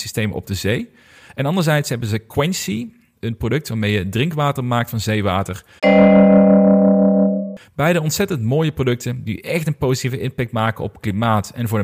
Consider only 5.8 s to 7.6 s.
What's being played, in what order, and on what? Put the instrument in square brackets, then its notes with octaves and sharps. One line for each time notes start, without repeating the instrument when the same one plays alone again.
[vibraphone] G3 C#4 B4 C5 D5 D#5